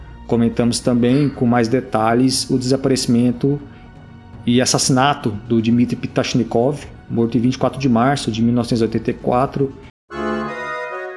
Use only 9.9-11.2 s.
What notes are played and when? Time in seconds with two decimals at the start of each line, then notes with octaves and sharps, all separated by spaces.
10.11 D2 F4 G#4 C#6 E6 F#6
10.48 B4 D#5 F5 D#6
10.92 F#4 C#5 D#5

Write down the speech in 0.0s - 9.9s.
Comentamos também com mais detalhes o desaparecimento e assassinato do Dmitry Pitashnikov, morto em 24 de março de 1984